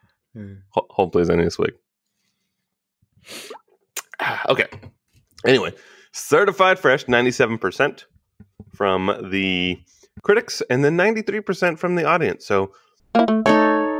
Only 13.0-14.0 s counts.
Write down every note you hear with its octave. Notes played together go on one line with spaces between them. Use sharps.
A#3 E4
A3
A3 D#4 A4 C#5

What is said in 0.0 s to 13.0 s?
Ho- Hold please, I need a. Okay. Anyway, certified fresh, ninety-seven percent from the critics, and then ninety-three percent from the audience. So